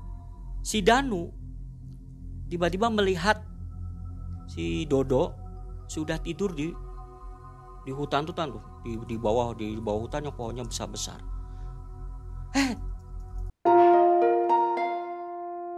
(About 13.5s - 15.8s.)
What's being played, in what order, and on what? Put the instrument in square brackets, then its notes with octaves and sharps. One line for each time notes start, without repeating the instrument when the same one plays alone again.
[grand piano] F4 [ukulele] A#5
[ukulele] D#5
A#4
A#5
F5